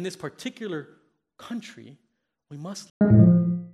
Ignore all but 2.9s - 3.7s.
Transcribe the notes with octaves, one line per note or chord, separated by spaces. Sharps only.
G#3
A2
F3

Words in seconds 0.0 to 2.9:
this particular country, we must